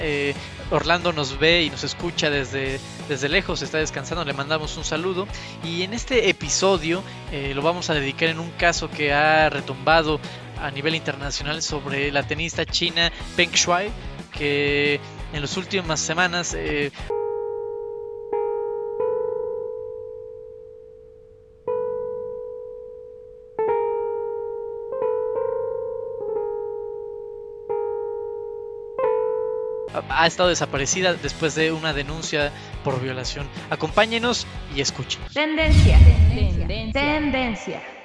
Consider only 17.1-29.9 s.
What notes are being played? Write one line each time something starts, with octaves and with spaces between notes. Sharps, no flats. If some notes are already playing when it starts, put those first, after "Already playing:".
Already playing: G#4 A#4
G#4 A#4
A4 B4
A4 B4
A4
G#4 A#4
C5
A4 B4
A#4 C5
G#4
A4
G#4 A#4
G#4 A#4
C5
A4 B4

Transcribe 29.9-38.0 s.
ha estado desaparecida después de una denuncia por violación. Acompáñenos y escuchen. Tendencia, tendencia, tendencia.